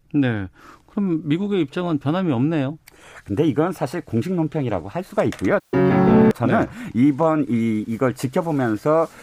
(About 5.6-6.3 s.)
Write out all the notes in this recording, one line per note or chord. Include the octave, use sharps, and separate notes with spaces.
C#3 F#3
A2 F#3
B2 A3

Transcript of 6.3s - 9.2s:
저는 네. 이번 이 이걸 지켜보면서